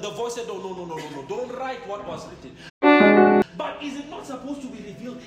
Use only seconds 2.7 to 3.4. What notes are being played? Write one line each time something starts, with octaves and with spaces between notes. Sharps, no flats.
D4 F#4
G#3
F#4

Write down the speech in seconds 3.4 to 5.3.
But is it not supposed to be revealed?